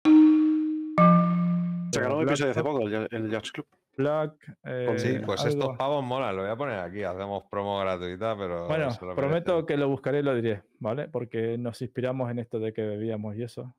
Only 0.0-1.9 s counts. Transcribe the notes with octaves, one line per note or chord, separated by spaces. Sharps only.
D#4
F3